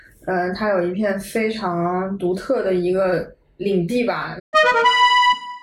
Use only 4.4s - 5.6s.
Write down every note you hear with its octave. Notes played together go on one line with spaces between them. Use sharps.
D#5
B4
A#4
B5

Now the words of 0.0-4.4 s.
嗯、它有一片非常独特的一个领地吧。